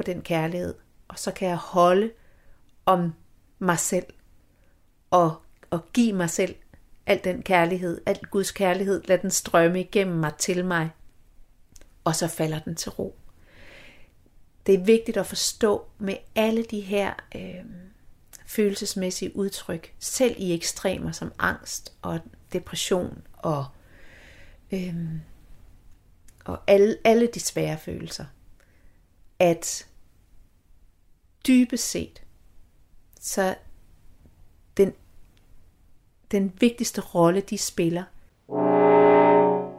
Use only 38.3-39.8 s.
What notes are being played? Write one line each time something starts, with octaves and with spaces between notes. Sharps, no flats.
C3 F#3 D4 G#4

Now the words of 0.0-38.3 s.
den kærlighed, og så kan jeg holde om mig selv og, og give mig selv al den kærlighed, al Guds kærlighed, lad den strømme igennem mig til mig, og så falder den til ro. Det er vigtigt at forstå med alle de her øh, følelsesmæssige udtryk, selv i ekstremer som angst og depression og, øhm, og alle, alle de svære følelser, at dybest set, så den, den vigtigste rolle, de spiller,